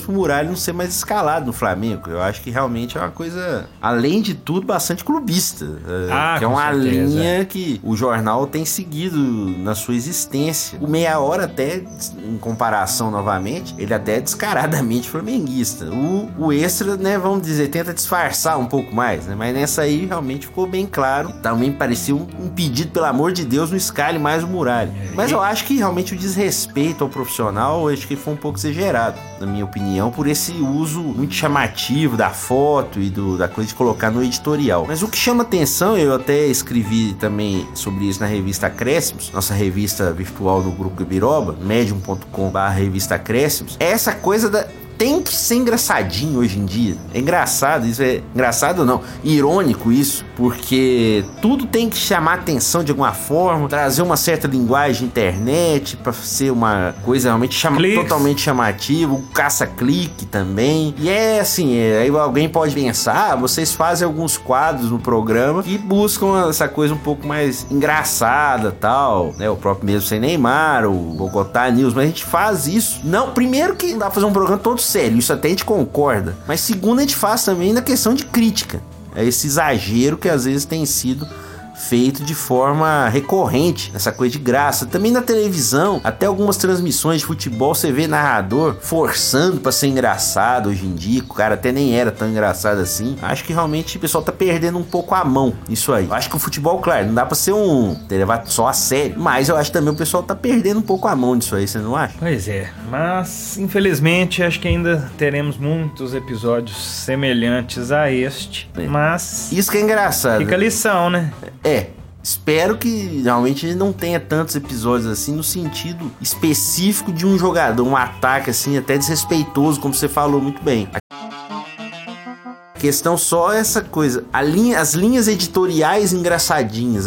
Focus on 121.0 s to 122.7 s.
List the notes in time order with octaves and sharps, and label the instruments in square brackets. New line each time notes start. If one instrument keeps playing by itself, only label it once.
[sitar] C#3
[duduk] A3
[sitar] C#3
[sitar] D3 [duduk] G#3
[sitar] D#3
[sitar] D#3 [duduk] A3
[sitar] E3
[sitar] F3 [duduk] A#3
[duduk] B3
B3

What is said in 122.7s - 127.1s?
questão só é essa coisa, linha, as linhas editoriais engraçadinhas,